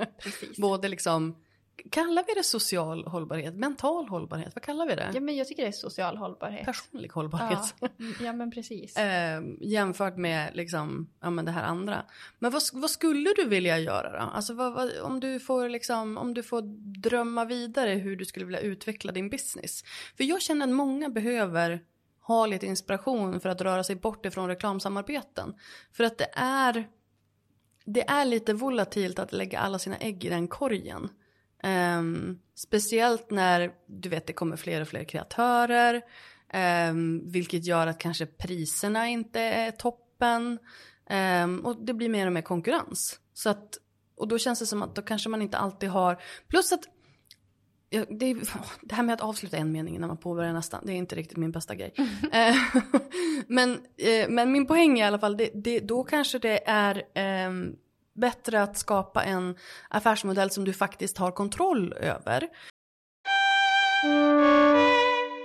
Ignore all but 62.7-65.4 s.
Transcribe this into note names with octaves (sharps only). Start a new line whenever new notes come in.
G5
D4
C#5
B4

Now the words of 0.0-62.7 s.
precis. Både liksom Kallar vi det social hållbarhet? Mental hållbarhet? Vad kallar vi det? Ja, men jag tycker det är social hållbarhet. Personlig hållbarhet. Ja, ja men precis. eh, jämfört med liksom, ja, men det här andra. Men vad, vad skulle du vilja göra då? Alltså, vad, vad, om, du får liksom, om du får drömma vidare hur du skulle vilja utveckla din business. För jag känner att många behöver ha lite inspiration för att röra sig bort ifrån reklamsamarbeten. För att det är, det är lite volatilt att lägga alla sina ägg i den korgen. Um, speciellt när du vet det kommer fler och fler kreatörer. Um, vilket gör att kanske priserna inte är toppen. Um, och det blir mer och mer konkurrens. Så att, och då känns det som att då kanske man inte alltid har, plus att Ja, det, är, det, här med att avsluta en mening när man påbörjar nästan, det är inte riktigt min bästa grej. Mm. men, eh, men min poäng är i alla fall, det, det, då kanske det är bättre att skapa en affärsmodell som du faktiskt har kontroll över.